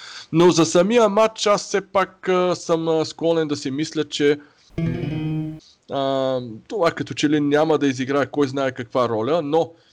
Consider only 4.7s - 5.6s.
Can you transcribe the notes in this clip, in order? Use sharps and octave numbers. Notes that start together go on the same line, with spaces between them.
E3
B2
F3
D3
D#3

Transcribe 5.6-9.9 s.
а, това като че ли няма да изиграе кой знае каква роля, но